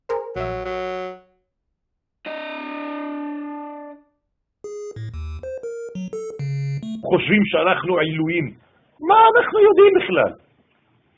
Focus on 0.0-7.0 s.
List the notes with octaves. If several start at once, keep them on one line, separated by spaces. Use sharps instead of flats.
G#4 A#4 C5
A#1 F#3 E5
F#3
D4 D#5
G#4
A2
D#2
C5
A#4
F#3
A4
C#3
A3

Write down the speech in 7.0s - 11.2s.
חושבים שאנחנו עילויים. מה אנחנו יודעים בכלל?